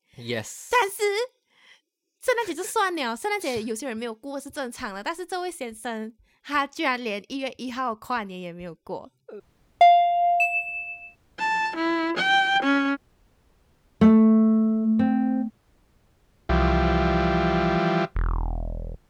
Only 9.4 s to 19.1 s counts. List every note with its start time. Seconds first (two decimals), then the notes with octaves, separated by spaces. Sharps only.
9.81 F5
10.40 E7
11.39 A5
11.76 E4
12.17 G5
12.63 C#4
14.01 A3
14.99 C4
16.49 C2 E3 F3 G3
18.15 E1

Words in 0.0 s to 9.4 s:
yes，但是 圣诞节就算了，圣诞节有些人没有过是正常的，但是这位先生他居然连一月一号跨年也没有过。